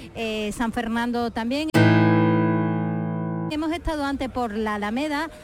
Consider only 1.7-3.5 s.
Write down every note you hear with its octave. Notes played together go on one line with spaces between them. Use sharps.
A2 E3 A3 D#4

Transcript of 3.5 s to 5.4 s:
Hemos estado antes por la Alameda,